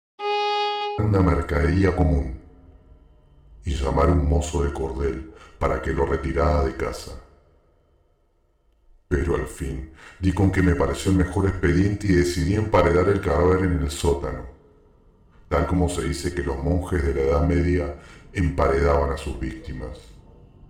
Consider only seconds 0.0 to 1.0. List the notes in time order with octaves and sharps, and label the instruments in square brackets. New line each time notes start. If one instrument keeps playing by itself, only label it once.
[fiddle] G#4